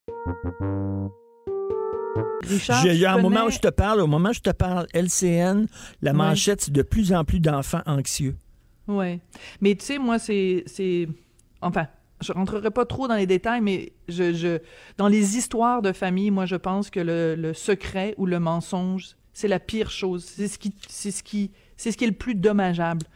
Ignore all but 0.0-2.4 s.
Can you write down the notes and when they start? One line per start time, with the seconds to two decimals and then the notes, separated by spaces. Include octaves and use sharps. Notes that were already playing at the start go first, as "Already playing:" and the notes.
0.08 A#4
0.26 F2
0.44 F2
0.60 G2
1.47 G4
1.70 A4
1.93 A#4
2.16 A2 A4